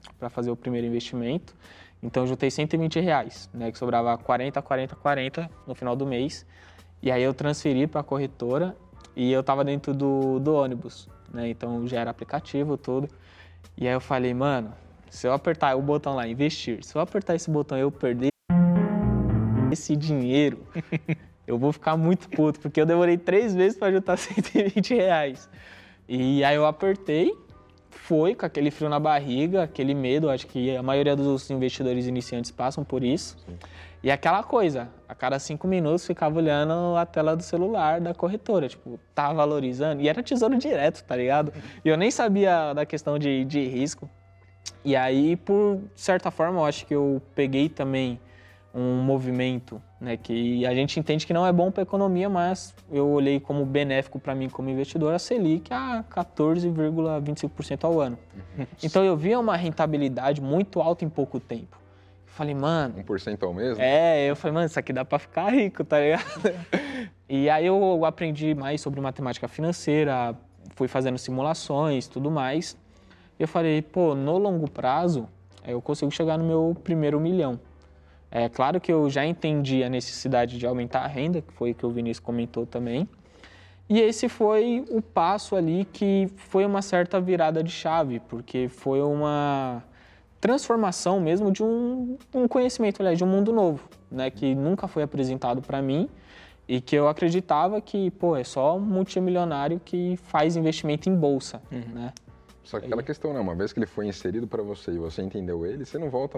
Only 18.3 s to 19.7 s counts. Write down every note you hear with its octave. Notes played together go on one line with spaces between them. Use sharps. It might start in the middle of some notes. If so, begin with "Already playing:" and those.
F3
G#3
B1
A2
C3